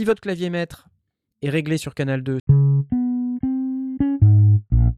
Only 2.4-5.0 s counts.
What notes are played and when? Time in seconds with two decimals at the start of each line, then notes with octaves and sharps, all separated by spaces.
2.49 C#3
2.92 B3
3.43 C4
4.00 C#4
4.22 G#2
4.72 A#1